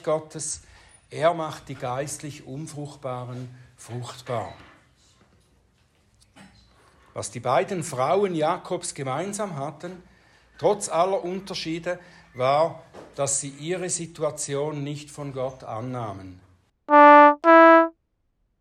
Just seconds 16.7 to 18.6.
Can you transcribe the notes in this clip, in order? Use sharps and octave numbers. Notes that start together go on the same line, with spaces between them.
D4
E4